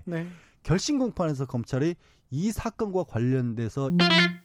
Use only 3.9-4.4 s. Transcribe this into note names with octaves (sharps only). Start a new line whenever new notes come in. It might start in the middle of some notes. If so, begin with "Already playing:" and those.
Already playing: F3
F4
E4
F4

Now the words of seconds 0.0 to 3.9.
네. 결심 공판에서 검찰이 이 사건과 관련돼서